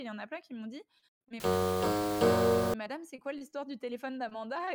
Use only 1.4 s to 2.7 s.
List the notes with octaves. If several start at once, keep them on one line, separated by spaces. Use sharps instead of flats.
F#2
G#2
F#2 A#2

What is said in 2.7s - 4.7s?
madame, c'est quoi l'histoire du téléphone d'Amanda?